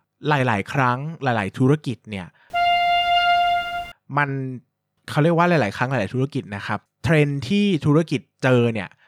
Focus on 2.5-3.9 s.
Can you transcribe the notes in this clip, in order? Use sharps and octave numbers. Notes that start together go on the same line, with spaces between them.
F5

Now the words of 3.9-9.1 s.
มันเขาเรียกว่าหลาย ๆ ครั้งหลาย ๆ ธุรกิจนะครับเทรนที่ธุรกิจเจอเนี่ย